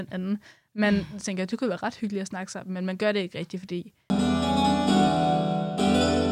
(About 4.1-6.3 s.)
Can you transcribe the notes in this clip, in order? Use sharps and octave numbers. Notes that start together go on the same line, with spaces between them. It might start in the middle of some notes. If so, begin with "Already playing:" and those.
Already playing: E2 D3 G3
D4
C#4
C#4
D4
E2 D3 G3 F#4
E2 D3 G3 G4
B4
A4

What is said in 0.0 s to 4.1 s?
en anden. Man Mm. tænker, det kunne være ret hyggeligt at snakke sammen, men man gør det ikke rigtigt, fordi